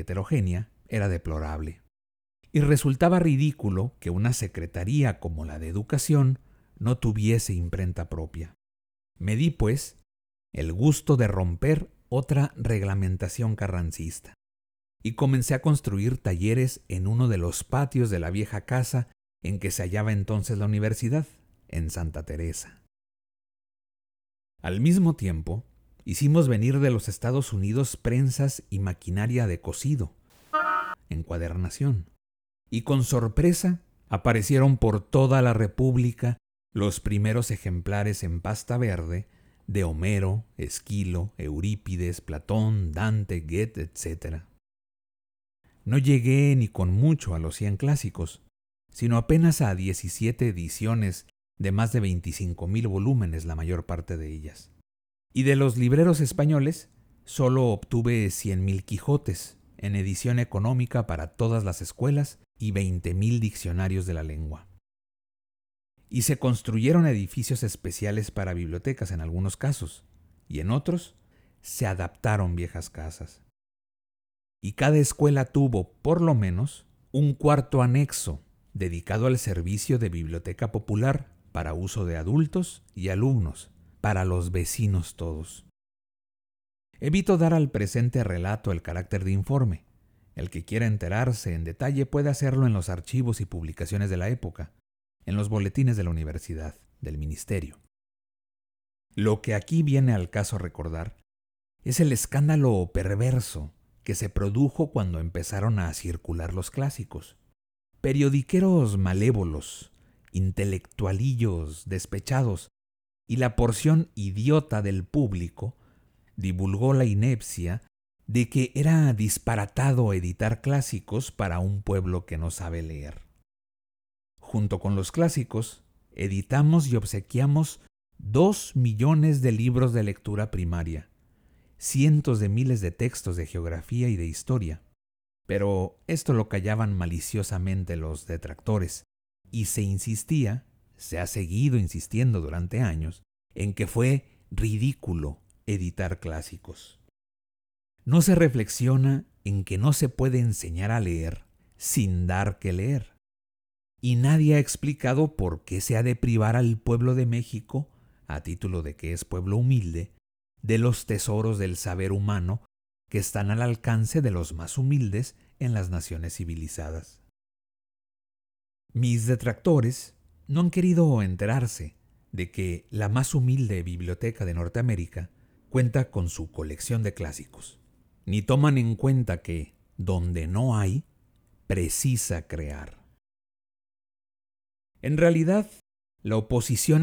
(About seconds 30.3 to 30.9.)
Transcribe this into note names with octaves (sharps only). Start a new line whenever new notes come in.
D#4
F4
F#3